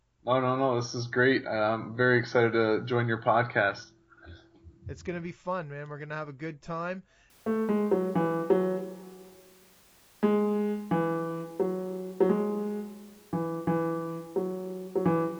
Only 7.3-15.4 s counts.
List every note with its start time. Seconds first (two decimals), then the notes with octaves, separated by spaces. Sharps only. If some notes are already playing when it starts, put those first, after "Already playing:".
7.46 A3
7.69 G#3
7.91 F#3
8.15 E3
8.50 F#3
10.23 G#3
10.91 E3
11.60 F#3
12.20 F#3
12.29 G#3
13.33 E3
13.67 E3
14.36 F#3
14.95 F#3
15.06 E3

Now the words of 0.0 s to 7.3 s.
No, no, no. This is great. I'm very excited to join your podcast. It's going to be fun, man. We're going to have a good time.